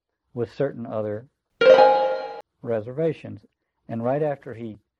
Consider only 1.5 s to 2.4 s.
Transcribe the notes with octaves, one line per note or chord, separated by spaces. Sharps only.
A#4 C5 D#5 G#5 B5